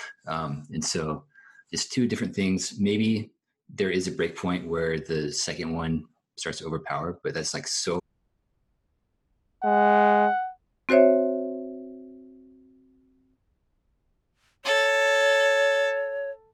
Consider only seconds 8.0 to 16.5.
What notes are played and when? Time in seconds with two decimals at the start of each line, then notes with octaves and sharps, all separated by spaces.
9.64 G#3 F#5
10.89 C4 F#4 C5 C#5 E5
14.65 A4 C#5